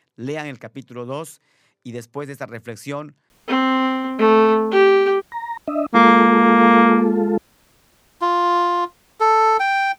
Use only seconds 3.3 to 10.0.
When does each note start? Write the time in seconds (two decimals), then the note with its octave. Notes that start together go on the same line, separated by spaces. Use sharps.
3.48 C4
4.18 A3
4.71 G4
5.32 A#5
5.68 D4 D#5 E5
5.94 G#3 A#3 F4 A4
8.21 F4
9.20 A4
9.60 G5